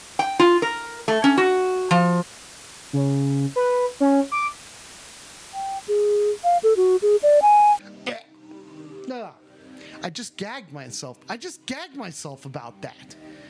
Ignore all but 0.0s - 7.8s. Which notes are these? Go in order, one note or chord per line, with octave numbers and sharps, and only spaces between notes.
G5
F4
A#4
A3
C#4
F#4
F3
C#3
B4
C#4
D6
G5
G#4
F5
A4
F#4
G#4
D5
G#5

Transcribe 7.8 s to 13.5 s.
Eh. Ugh. I just gagged myself. I just gagged myself about that.